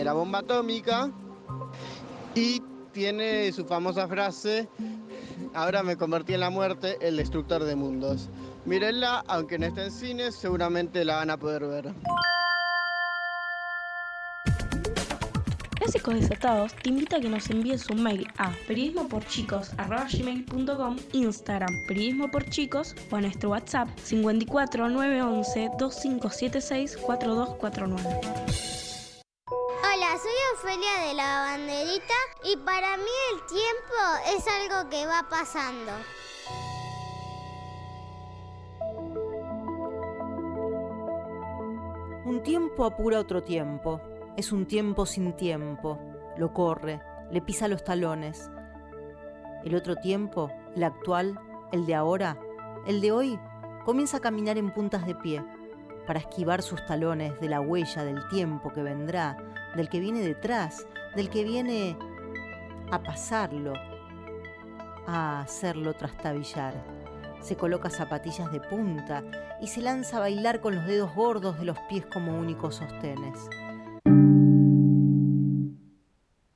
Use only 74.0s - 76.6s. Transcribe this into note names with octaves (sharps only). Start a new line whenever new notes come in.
C#3 G3 D4